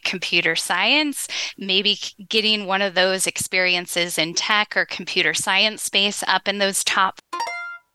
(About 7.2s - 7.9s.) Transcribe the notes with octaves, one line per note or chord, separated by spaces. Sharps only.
F4
A#5
F5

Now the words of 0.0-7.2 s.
computer science, maybe getting one of those experiences in tech or computer science space up in those top